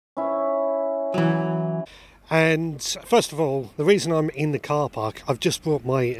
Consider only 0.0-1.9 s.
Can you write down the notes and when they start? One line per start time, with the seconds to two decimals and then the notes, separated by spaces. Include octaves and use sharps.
0.17 C#4 E4
1.14 E3 F#3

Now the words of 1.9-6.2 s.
And first of all, the reason I'm in the car park, I've just brought my